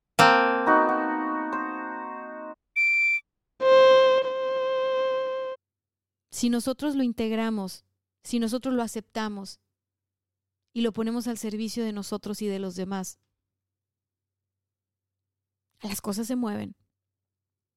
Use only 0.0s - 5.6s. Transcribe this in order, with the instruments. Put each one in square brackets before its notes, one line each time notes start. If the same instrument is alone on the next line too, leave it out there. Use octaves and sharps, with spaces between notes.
[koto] A#3 C4 [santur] A5
[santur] B3 D#4 F#4
F#4
C5
[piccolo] D7
[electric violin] C5
C5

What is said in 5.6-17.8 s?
Si nosotros lo integramos, si nosotros lo aceptamos y lo ponemos al servicio de nosotros y de los demás, las cosas se mueven.